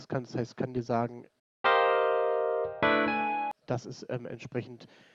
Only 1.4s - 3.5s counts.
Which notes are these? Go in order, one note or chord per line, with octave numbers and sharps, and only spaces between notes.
G4 A#4 C5 D#5 F5
A3 D4 E4 B4 E5
G#5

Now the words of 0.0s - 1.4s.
Das, kann, das heißt, es kann dir sagen,